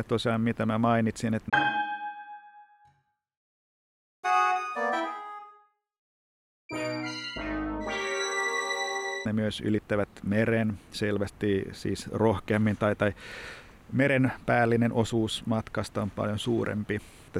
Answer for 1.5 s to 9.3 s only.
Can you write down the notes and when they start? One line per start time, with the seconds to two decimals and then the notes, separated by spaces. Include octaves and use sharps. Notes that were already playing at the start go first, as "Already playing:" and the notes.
1.53 G#5 G6
4.24 F#4 G#4 F#5 D#6
4.55 D#6
4.76 A#3 B3 D5
4.92 E4 E5 G5
5.04 G#4
6.69 B2 D#4 D7
7.02 B5 F6 C7
7.36 G#1 A3 D#4
7.86 G4 A#4 C#5 B6